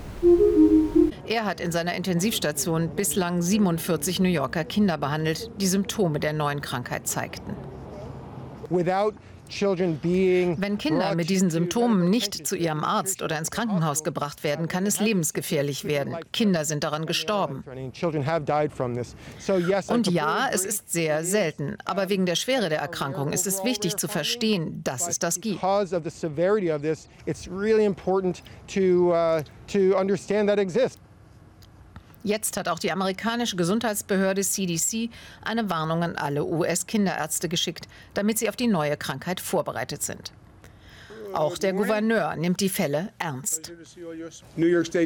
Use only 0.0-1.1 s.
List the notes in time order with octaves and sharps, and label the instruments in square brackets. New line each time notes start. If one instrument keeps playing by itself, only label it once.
[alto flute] F4
G#4
D#4
D#4
F4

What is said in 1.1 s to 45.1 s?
Er hat in seiner Intensivstation bislang 47 New Yorker Kinder behandelt, die Symptome der neuen Krankheit zeigten. Wenn Kinder mit diesen Symptomen nicht zu ihrem Arzt oder ins Krankenhaus gebracht werden, kann es lebensgefährlich werden. Kinder sind daran gestorben. Und ja, es ist sehr selten. Aber wegen der Schwere der Erkrankung ist es wichtig zu verstehen, dass es das gibt. Jetzt hat auch die amerikanische Gesundheitsbehörde CDC eine Warnung an alle US-Kinderärzte geschickt, damit sie auf die neue Krankheit vorbereitet sind. Auch der Gouverneur nimmt die Fälle ernst.